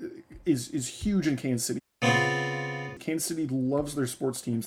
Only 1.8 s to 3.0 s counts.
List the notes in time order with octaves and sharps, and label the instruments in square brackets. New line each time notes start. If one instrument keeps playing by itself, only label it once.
[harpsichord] C#3 B3 C4 F4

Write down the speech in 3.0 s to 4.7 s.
Kansas City loves their sports teams.